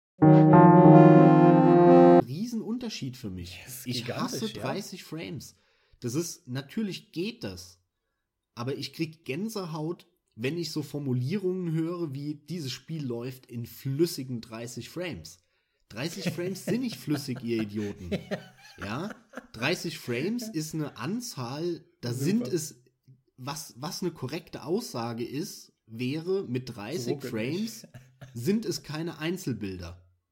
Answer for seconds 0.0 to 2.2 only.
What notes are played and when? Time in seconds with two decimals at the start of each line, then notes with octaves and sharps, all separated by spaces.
0.21 D#3 F#3
0.44 F#3
0.53 F3
0.69 F#3
0.84 D#3
0.92 F4
1.15 C4
1.38 F3
1.63 F3
1.86 C4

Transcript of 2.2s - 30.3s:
Riesenunterschied für mich. Ich hasse 30 ja. Frames. Das ist, natürlich geht das. Aber ich krieg Gänsehaut, wenn ich so Formulierungen höre, wie dieses Spiel läuft in flüssigen 30 Frames. 30 Frames sind nicht flüssig, ihr Idioten. Ja? 30 Frames ist eine Anzahl, da sind es, was, was eine korrekte Aussage ist, wäre, mit 30 Frames sind es keine Einzelbilder